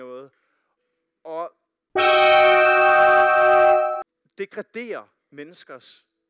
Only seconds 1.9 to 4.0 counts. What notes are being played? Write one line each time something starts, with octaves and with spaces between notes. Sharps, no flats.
F#4 D#5 G5 E6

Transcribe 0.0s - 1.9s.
måde Og